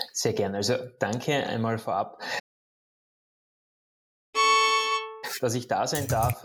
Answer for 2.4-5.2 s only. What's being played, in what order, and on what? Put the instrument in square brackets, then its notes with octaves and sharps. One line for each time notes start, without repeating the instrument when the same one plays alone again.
[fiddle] A4 C#6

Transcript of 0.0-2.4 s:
Sehr gerne. Also danke einmal vorab,